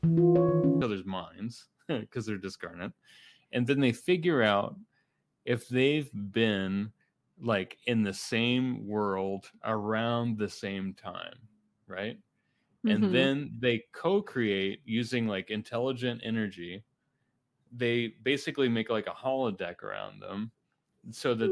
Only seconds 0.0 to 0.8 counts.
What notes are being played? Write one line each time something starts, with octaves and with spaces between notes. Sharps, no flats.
E3
F4
C#5
D#3
C#4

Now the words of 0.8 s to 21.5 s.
other's minds, because they're discarnate. And then they figure out if they've been like in the same world around the same time, right? Mm-hmm. And then they co create using like intelligent energy. They basically make like a holodeck around them so that